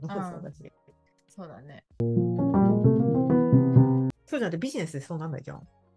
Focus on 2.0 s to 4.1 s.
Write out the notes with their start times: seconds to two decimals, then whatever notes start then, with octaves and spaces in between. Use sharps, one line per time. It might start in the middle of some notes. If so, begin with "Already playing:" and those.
Already playing: A#2
2.16 F3
2.38 F3 C#4
2.54 G3
2.61 A#2
2.69 G#3
2.84 C3 A3
3.00 A#3
3.08 E3
3.15 C4
3.29 E3 B3
3.52 C3
3.76 C3